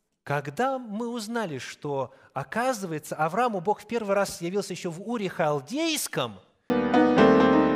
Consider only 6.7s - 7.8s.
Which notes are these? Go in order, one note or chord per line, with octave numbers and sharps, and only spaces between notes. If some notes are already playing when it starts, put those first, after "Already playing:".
Already playing: D#2 D#3 G3 B3
B3 D#4
D#2 D#3 G3 A3 C4
A3 C4
D#4